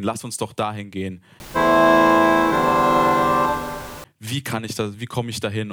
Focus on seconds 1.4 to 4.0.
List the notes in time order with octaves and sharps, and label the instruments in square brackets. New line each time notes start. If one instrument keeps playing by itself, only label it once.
[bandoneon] E2 E3 A3 E4 C5
E2 D3 G3 D4 C5